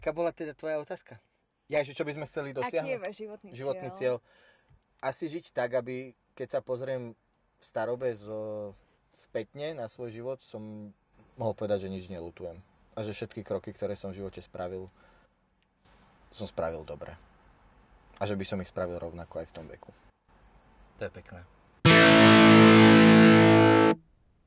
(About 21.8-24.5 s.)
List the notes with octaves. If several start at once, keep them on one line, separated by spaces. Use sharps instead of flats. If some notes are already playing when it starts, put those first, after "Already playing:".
E3 A3